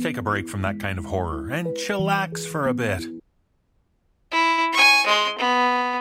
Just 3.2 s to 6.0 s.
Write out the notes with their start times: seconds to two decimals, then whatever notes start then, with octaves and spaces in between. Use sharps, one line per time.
4.31 E4
4.73 G#5 C#6
5.06 G#3 C6
5.38 B3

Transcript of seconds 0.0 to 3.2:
take a break from that kind of horror and chillax for a bit.